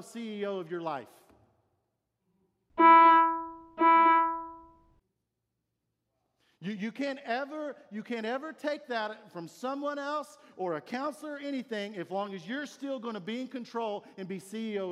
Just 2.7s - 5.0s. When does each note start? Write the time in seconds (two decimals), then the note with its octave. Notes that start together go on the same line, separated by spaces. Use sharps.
2.79 E4
3.79 E4